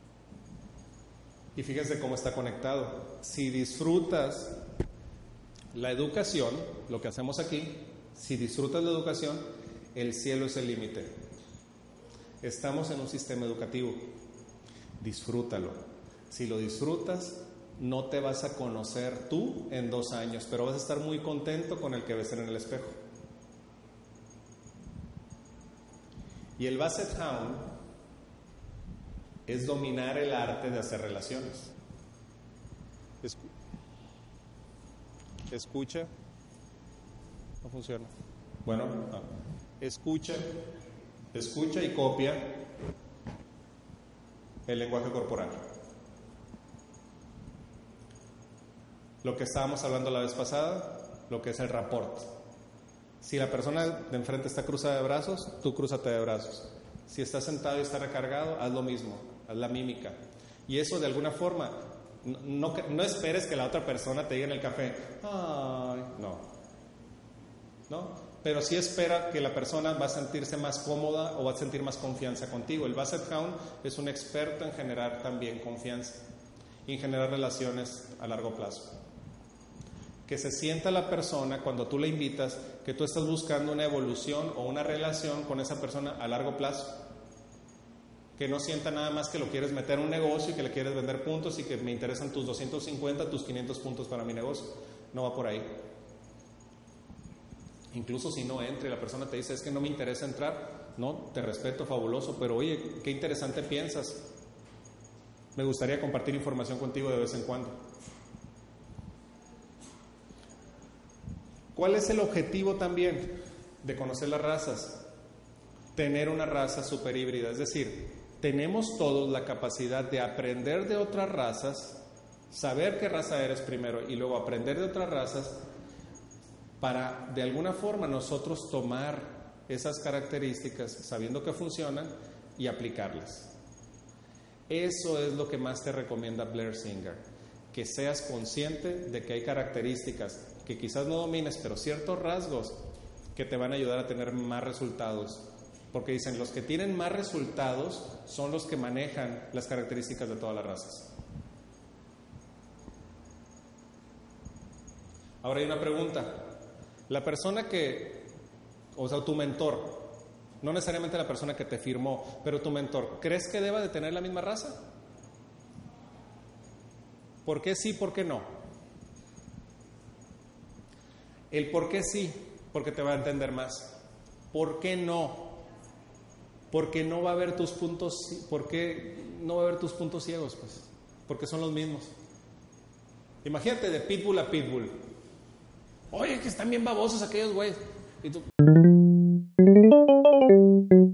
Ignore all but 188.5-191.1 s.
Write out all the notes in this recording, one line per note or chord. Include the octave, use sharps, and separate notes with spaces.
D3
D#3
E3
F3
F#3
G3
G#3
A3
D4
C#4
D4
C#4
C4
G3
F#3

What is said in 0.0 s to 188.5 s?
Y fíjense cómo está conectado. Si disfrutas la educación, lo que hacemos aquí, si disfrutas la educación, el cielo es el límite. Estamos en un sistema educativo. Disfrútalo. Si lo disfrutas, no te vas a conocer tú en dos años, pero vas a estar muy contento con el que ves en el espejo. Y el Basset Hound es dominar el arte de hacer relaciones escucha, no funciona. Bueno, escucha, escucha y copia el lenguaje corporal. Lo que estábamos hablando la vez pasada, lo que es el rapport. Si la persona de enfrente está cruzada de brazos, tú cruzate de brazos. Si está sentado y está recargado, haz lo mismo, haz la mímica. Y eso de alguna forma no, no, esperes que la otra persona te diga en el café, ay, no. ¿No? Pero sí espera que la persona va a sentirse más cómoda o va a sentir más confianza contigo. El Basset Hound es un experto en generar también confianza y en generar relaciones a largo plazo. Que se sienta la persona cuando tú le invitas que tú estás buscando una evolución o una relación con esa persona a largo plazo que no sienta nada más que lo quieres meter en un negocio y que le quieres vender puntos y que me interesan tus 250, tus 500 puntos para mi negocio. No va por ahí. Incluso si no entre la persona te dice, es que no me interesa entrar, no, te respeto, fabuloso, pero oye, qué interesante piensas. Me gustaría compartir información contigo de vez en cuando. ¿Cuál es el objetivo también de conocer las razas? Tener una raza super híbrida, es decir, tenemos todos la capacidad de aprender de otras razas, saber qué raza eres primero y luego aprender de otras razas para de alguna forma nosotros tomar esas características sabiendo que funcionan y aplicarlas. Eso es lo que más te recomienda Blair Singer, que seas consciente de que hay características que quizás no domines, pero ciertos rasgos que te van a ayudar a tener más resultados porque dicen, los que tienen más resultados son los que manejan las características de todas las razas. Ahora hay una pregunta. La persona que, o sea, tu mentor, no necesariamente la persona que te firmó, pero tu mentor, ¿crees que deba de tener la misma raza? ¿Por qué sí, por qué no? El por qué sí, porque te va a entender más. ¿Por qué no? Porque no va a haber tus puntos, ¿por no va a haber tus puntos ciegos? Pues, porque son los mismos. Imagínate de pitbull a pitbull. Oye, que están bien babosos aquellos güeyes. Y